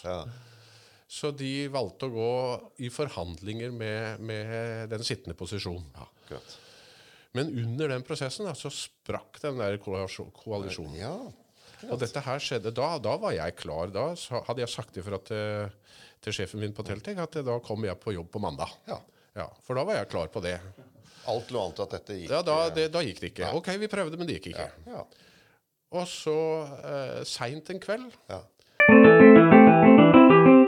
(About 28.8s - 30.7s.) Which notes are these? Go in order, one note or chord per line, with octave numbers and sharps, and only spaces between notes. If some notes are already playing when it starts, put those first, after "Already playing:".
Already playing: D5
A3 C4
E3 A4
A3 C4
E3 E4
A3 C4 G4
E3
A3 C4
E3 D4
C4 E4
E3 G4
C4